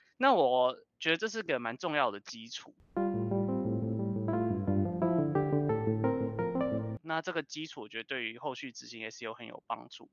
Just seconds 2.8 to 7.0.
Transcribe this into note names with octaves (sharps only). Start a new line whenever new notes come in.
G3 F4
A2
G3
C4
A2
A2
G3
A2
E4
A3 F4
G2
G2 F4
F3
F3 E4
D3
D3 G4
D3
A2 A4
A2
C4 A#4
A2
F3 A#4
C4
D5
A2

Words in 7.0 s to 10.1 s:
那这个基础，我觉得对于后续执行也是有很有帮助。